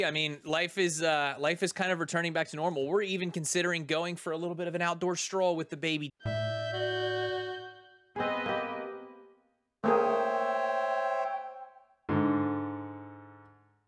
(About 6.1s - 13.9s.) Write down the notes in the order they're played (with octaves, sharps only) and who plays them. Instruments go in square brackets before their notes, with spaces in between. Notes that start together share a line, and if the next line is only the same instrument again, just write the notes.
[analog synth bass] A2 [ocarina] D5 [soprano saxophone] E5 [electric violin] G6
[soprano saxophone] F#4
[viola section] B3 B4 D#5 [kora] C4 G#4
[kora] A#3 G4
[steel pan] A3 A#3 G#4 [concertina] C5 C#5 E5 [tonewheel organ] G5
[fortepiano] G#2 D3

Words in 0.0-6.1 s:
I mean, life is uh, life is kind of returning back to normal. We're even considering going for a little bit of an outdoor stroll with the baby